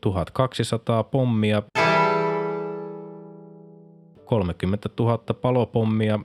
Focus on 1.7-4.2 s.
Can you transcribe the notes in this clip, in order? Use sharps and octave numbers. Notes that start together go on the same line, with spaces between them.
E3 G3 E4 G#4 A4 A5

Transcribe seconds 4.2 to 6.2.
30 000 palopommia